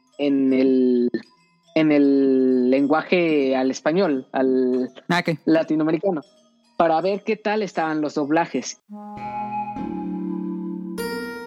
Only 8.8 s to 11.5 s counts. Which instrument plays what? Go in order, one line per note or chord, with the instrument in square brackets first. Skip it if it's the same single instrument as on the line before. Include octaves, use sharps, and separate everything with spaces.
[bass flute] G#3
[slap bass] B2 [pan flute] G#5
[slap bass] F#3 A3 C4 [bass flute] D4 [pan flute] E4
[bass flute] B3 [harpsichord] A#4